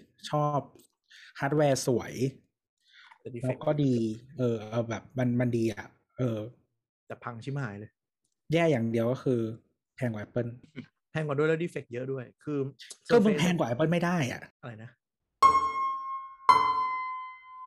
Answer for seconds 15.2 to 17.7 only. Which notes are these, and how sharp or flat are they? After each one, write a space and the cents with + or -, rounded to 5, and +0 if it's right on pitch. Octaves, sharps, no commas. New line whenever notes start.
C6 +40
C6 -40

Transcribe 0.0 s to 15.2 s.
ชอบฮาร์ดแวร์สวยแต่ดีเฟแล้วก็ดีเออเออแบบมันมันดีอะเออแต่พังชิมหายเลยแย่อย่างเดียวก็คือ แพงกว่า Apple แพงกว่าด้วยแล้วดีเฟกเยอะด้วย คือ ก็มึง Surface แพงกว่า Apple ไม่ได้อะ อะไรนะ